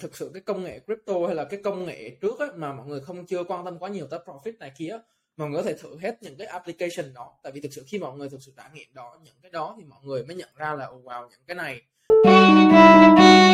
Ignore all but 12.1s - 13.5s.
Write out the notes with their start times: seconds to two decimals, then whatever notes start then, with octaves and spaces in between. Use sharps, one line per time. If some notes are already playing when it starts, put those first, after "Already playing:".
Already playing: A4
12.25 G3 F#4
12.49 D#4
12.71 G3 E4
12.94 D#4
13.18 G3 F#4